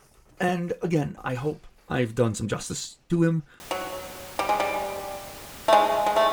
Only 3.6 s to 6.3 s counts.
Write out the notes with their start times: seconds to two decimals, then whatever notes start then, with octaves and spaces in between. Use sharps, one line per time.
3.71 F#3
4.39 G3
4.49 G#3
4.60 G3
5.68 A3
5.73 G#3
6.06 G#3
6.16 A3